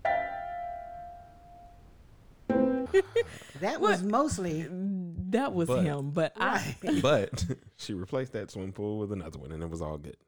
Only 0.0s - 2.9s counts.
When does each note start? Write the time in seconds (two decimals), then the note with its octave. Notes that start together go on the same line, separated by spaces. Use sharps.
0.05 E5 F5 G5 A6 B6
2.50 C4 B4